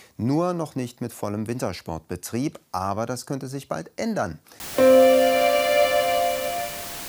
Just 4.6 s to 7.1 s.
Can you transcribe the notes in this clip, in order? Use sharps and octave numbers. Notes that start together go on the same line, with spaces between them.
C4 D5 F5